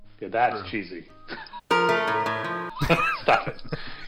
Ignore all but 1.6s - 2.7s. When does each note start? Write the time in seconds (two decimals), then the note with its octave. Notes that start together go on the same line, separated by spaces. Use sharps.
1.71 F3 A#4
1.89 A3
2.07 A2
2.26 A2
2.44 F3